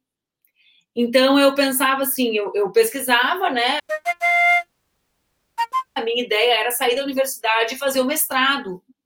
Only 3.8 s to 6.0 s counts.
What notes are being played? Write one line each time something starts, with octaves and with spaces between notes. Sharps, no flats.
D#5
F5
F5
A#5
C6